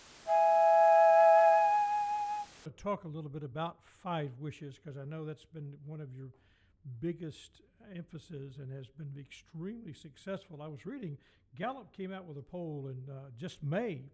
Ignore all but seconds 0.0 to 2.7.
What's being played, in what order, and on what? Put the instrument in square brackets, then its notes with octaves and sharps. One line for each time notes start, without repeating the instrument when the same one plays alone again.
[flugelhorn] E5 [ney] G#5